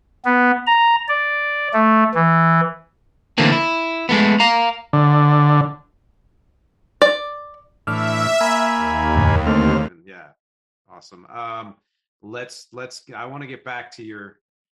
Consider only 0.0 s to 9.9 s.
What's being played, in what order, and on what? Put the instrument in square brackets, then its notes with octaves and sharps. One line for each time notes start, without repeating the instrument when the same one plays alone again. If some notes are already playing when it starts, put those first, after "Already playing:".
[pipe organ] B3
A#5
D5
A3
E3
[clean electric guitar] D3 E3 A3 A#3 C4
E4
G#3 A3 B3
F5 A#5
[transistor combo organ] D3
[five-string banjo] D5
[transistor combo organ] A2 E3 D4 [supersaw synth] E5 [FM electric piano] E6 F6
[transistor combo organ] A#3 G#5 B5
[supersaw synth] D#2
[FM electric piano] F2 A2 D3
[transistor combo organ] D2 C4 F6 [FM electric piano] A3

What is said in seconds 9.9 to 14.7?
And yeah. Awesome. Um, let's let's I want to get back to your